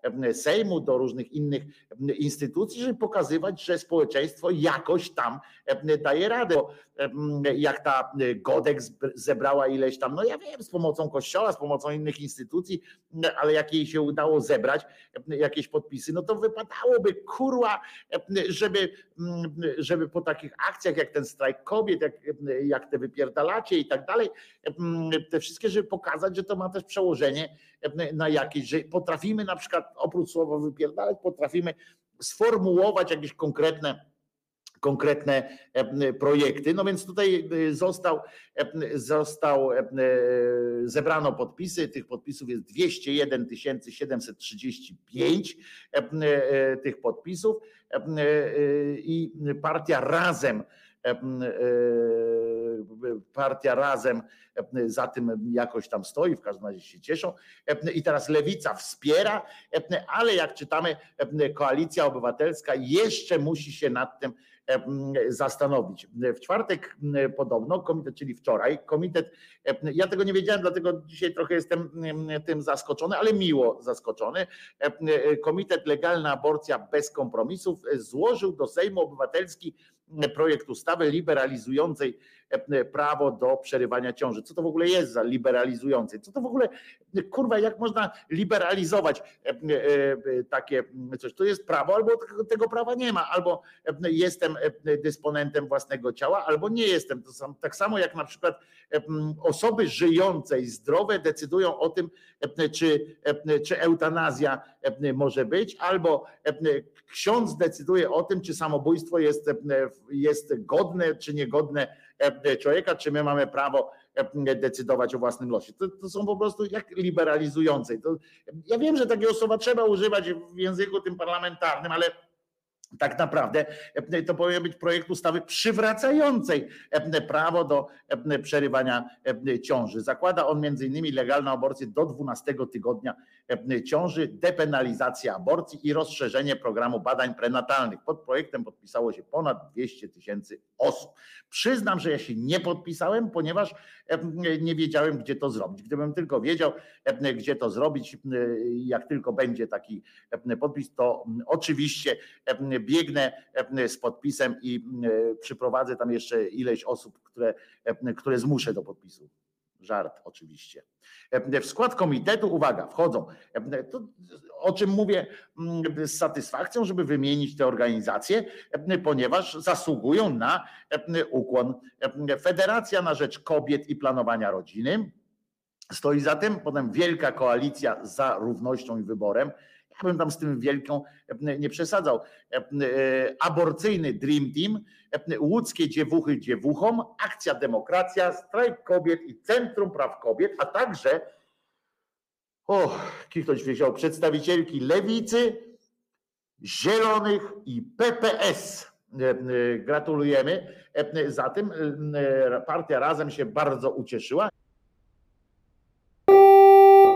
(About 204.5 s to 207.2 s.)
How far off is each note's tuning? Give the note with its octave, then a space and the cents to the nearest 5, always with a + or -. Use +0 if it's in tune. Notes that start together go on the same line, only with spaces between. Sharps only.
G4 +0 G5 -5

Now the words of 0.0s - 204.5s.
Sejmu, do różnych innych instytucji, żeby pokazywać, że społeczeństwo jakoś tam daje radę. Jak ta Godek zebrała ileś tam, no ja wiem, z pomocą Kościoła, z pomocą innych instytucji, ale jak jej się udało zebrać jakieś podpisy, no to wypadałoby kurła, żeby, żeby po takich akcjach jak ten strajk kobiet, jak, jak te wypierdalacie i tak dalej, te wszystkie, żeby pokazać, że to ma też przełożenie na jakieś, że potrafimy na przykład oprócz słowa wypierdalać, potrafimy sformułować jakieś konkretne konkretne projekty. No więc tutaj został, został zebrano podpisy, tych podpisów jest 201 735 tych podpisów i partia razem partia razem za tym jakoś tam stoi, w każdym razie się cieszą. I teraz lewica wspiera, ale jak czytamy, koalicja obywatelska jeszcze musi się nad tym zastanowić. W czwartek podobno, komitet, czyli wczoraj, komitet, ja tego nie wiedziałem, dlatego dzisiaj trochę jestem tym zaskoczony, ale miło zaskoczony. Komitet Legalna Aborcja bez kompromisów złożył do Sejmu Obywatelski projekt ustawy liberalizującej prawo do przerywania ciąży. Co to w ogóle jest za liberalizującej? Co to w ogóle, kurwa, jak można liberalizować takie coś? To jest prawo, albo tego prawa nie ma, albo jestem dysponentem własnego ciała, albo nie jestem. To sam, tak samo jak na przykład osoby żyjące i zdrowe decydują o tym, czy, czy eutanazja może być, albo ksiądz decyduje o tym, czy samobójstwo jest, jest godne, czy niegodne człowieka, czy my mamy prawo decydować o własnym losie. To, to są po prostu jak liberalizujące. To, ja wiem, że takiego słowa trzeba używać w języku tym parlamentarnym, ale tak naprawdę e, to powinien być projekt ustawy przywracającej e, prawo do e, przerywania ciąży. Zakłada on innymi legalną aborcję do 12 tygodnia ciąży, depenalizację aborcji i rozszerzenie programu badań prenatalnych. Pod projektem podpisało się ponad 200 tysięcy osób. Przyznam, że ja się nie podpisałem, ponieważ nie wiedziałem, gdzie to zrobić. Gdybym tylko wiedział, gdzie to zrobić, jak tylko będzie taki podpis, to oczywiście biegnę z podpisem i przyprowadzę tam jeszcze ileś osób, które, które zmuszę do podpisu. Żart oczywiście. W skład komitetu, uwaga, wchodzą, to, o czym mówię mm, z satysfakcją, żeby wymienić te organizacje, ponieważ zasługują na ukłon. Federacja na rzecz kobiet i planowania rodziny, stoi za tym, potem Wielka Koalicja za Równością i Wyborem, ja bym tam z tym wielką nie przesadzał. Aborcyjny Dream Team, łódzkie dziewuchy dziewuchom, Akcja Demokracja, Strajk Kobiet i Centrum Praw Kobiet, a także o, ktoś wiedział, przedstawicielki Lewicy, Zielonych i PPS. Gratulujemy. Za tym partia razem się bardzo ucieszyła